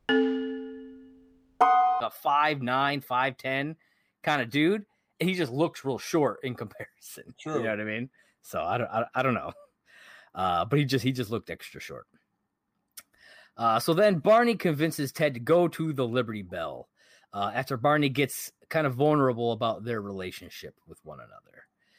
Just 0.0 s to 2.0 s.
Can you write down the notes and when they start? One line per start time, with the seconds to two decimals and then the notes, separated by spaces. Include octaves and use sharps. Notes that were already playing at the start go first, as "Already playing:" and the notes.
0.09 C4 A4
1.61 F#5 C6 D#6